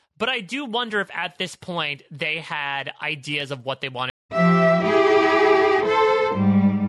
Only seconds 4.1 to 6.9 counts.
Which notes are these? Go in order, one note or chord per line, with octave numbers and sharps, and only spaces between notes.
F3 G4 E5
E4 G4 G#4
A4 C5
G#2 G3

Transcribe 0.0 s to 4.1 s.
But I do wonder if at this point they had ideas of what they want